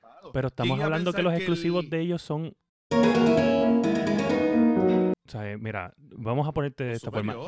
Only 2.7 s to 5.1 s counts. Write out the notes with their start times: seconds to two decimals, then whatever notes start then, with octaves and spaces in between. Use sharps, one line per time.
2.91 A#3 A#4 C#5
3.03 G#4 B4
3.15 A#3 F#4 A#4
3.26 E4 G#4
3.37 A#3 C#4 E4
3.61 A#3
3.83 G#3 B3 E4
3.95 G#3 B3
4.06 G#3 B3 E4
4.18 A#3 C#4
4.29 B3 D#4 B4
4.53 A#3
4.76 F#3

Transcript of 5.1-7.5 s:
O sea, mira, vamos a ponerte de esta forma.